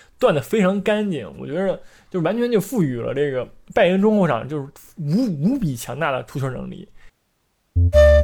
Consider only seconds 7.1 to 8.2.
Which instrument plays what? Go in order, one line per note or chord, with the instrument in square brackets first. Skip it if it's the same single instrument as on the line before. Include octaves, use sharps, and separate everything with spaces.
[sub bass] F2
[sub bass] D2 [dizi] D5